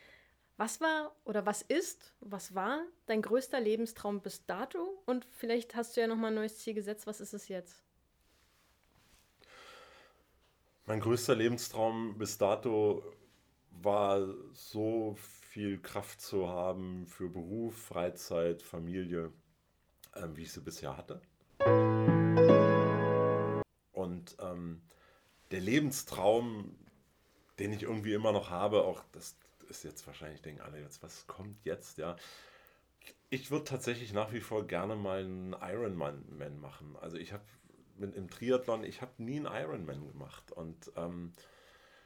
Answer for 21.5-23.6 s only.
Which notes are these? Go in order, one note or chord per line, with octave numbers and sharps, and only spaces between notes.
C#5
A2 B4
E3
B4
G#3 C#5